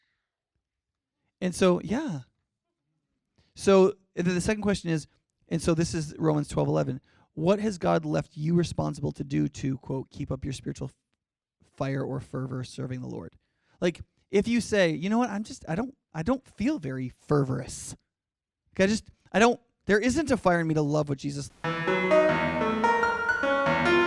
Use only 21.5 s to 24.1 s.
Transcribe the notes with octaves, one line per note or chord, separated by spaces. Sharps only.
E3
F#3
D#4
E2
A3
A#4
F6
F#6
C#4
E2
F4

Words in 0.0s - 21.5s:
And so, yeah. So the second question is and so this is Romans 12 11. What has God left you responsible to do to, quote, keep up your spiritual fire or fervor serving the Lord? Like, if you say, you know what, I'm just, I don't, I don't feel very fervorous. Okay, I just, I don't, there isn't a fire in me to love what Jesus